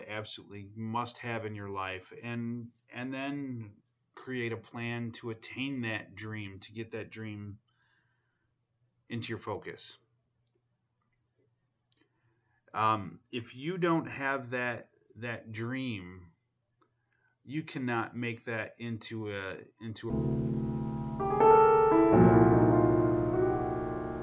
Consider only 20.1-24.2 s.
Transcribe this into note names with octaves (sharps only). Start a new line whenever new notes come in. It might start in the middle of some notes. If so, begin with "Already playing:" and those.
Already playing: D2 C3 E3 A#4
G4
G#4
A4
A#4
E4
C2 A#2 F3 F#4
E4
D#4
F4
F#4
G4
F#4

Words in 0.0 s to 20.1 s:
absolutely must have in your life, and and then create a plan to attain that dream, to get that dream into your focus. Um, if you don't have that that dream, you cannot make that into a into